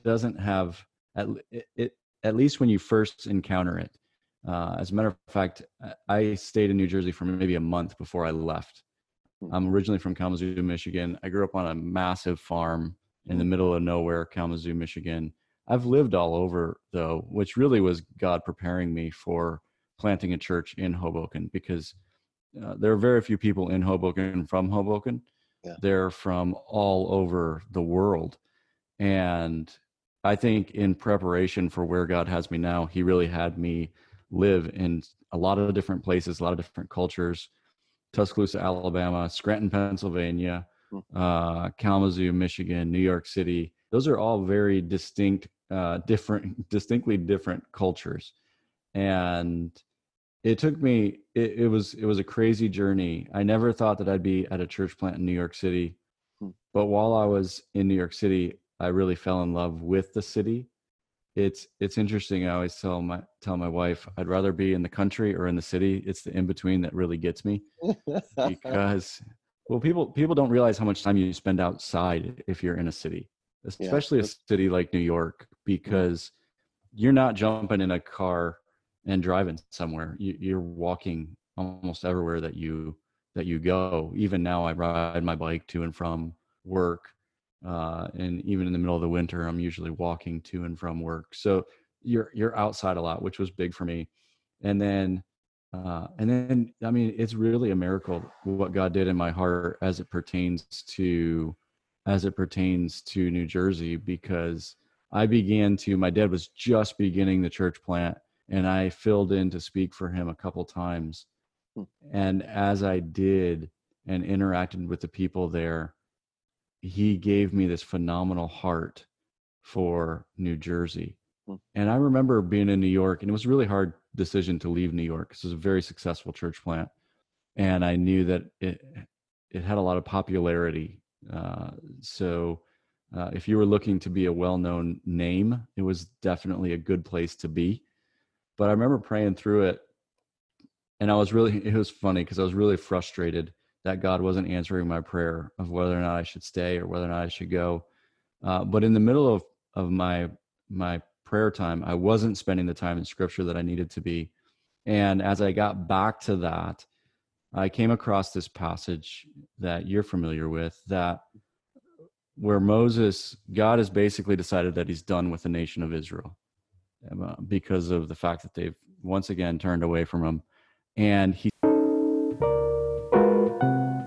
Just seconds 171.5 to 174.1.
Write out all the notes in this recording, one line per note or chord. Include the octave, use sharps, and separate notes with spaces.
C#4 D#4 A4
C#2 A#4 D5
G#3 F4 F#4 A#4 B4
C3 F#5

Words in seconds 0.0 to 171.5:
doesn't have at, it, it, at least when you first encounter it uh, as a matter of fact i stayed in new jersey for maybe a month before i left. Hmm. i'm originally from kalamazoo michigan. I grew up on a massive farm in the middle of nowhere kalamazoo michigan. I've lived all over though, which really was God preparing me for planting a church in Hoboken because uh, there are very few people in Hoboken from Hoboken. Yeah. They're from all over the world. And I think in preparation for where God has me now, He really had me live in a lot of different places, a lot of different cultures. Tuscaloosa, Alabama, Scranton, Pennsylvania, hmm. uh, Kalamazoo, Michigan, New York City. Those are all very distinct, uh, different, distinctly different cultures. And it took me it, it, was it was a crazy journey i never thought that i'd be at a church plant in new york city hmm. but while i was in new york city i really fell in love with the city it's it's interesting i always tell my tell my wife i'd rather be in the country or in the city it's the in between that really gets me because well people people don't realize how much time you spend outside if you're in a city especially yeah. a city like new york because you're not jumping in a car and driving somewhere. You, you're walking almost everywhere that you that you go. Even now, I ride my bike to and from work, uh, and even in the middle of the winter, I'm usually walking to and from work. So you're you're outside a lot, which was big for me. And then, uh, and then, I mean, it's really a miracle what God did in my heart as it pertains to as it pertains to New Jersey because I began to. My dad was just beginning the church plant and I filled in to speak for him a couple times. Hmm. And as I did and interacted with the people there, he gave me this phenomenal heart for New Jersey. Hmm. And I remember being in New York, and it was a really hard decision to leave New York. This was a very successful church plant, and I knew that it it had a lot of popularity. Uh, so, uh, if you were looking to be a well known name, it was definitely a good place to be. But I remember praying through it, and I was really it was funny because I was really frustrated that God wasn't answering my prayer of whether or not I should stay or whether or not I should go. Uh, but in the middle of of my my prayer time, I wasn't spending the time in Scripture that I needed to be. And as I got back to that, I came across this passage that you're familiar with that where Moses, God has basically decided that he's done with the nation of Israel. Uh, because of the fact that they've once again turned away from him. And he